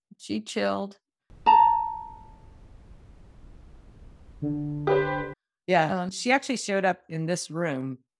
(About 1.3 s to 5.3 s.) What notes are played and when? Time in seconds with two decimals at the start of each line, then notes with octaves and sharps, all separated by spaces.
1.46 A5 A#5
4.42 D3
4.87 G4 B4 C5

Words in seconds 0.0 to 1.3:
She chilled.